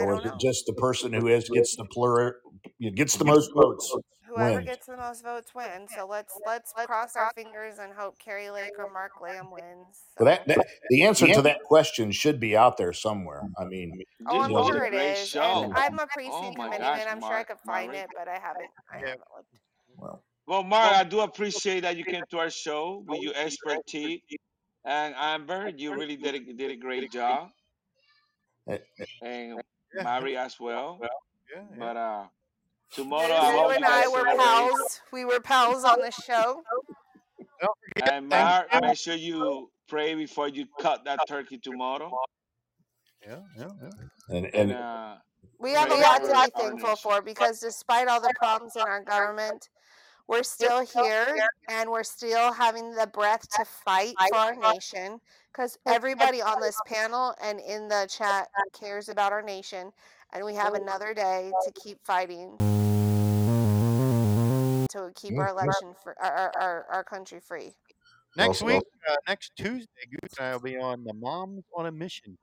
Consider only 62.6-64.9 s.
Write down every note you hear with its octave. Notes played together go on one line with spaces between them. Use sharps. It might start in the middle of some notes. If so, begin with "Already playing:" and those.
Already playing: G#2
A#2
G#2
A#2
C3
A#2
G#2
A#2
C3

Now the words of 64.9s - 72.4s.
to keep our election for our, our, our, our country free Next week, uh, next Tuesday, Goose and I will be on the Moms on a Mission